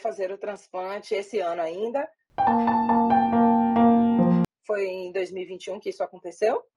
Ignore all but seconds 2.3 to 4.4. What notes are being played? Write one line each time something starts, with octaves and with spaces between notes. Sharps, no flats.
G5
A#3 A5
A5
A#3 A5
G5
A#3
A#3
F3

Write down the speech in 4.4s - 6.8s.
Foi em 2021 que isso aconteceu?